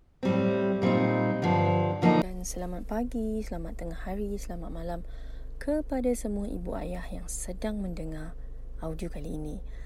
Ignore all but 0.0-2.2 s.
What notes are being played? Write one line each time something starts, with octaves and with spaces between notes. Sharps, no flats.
A2 G3 C4
A#2 G3 C4 D#4
G2 D3 F3
D3 F3 A#3 D#4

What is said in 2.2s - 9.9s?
dan selamat pagi, selamat tengah hari, selamat malam kepada semua ibu ayah yang sedang mendengar audio kali ini.